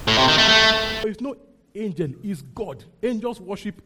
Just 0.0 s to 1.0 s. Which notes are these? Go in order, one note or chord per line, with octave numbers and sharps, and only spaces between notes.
A2
C3
D#3
A3
A3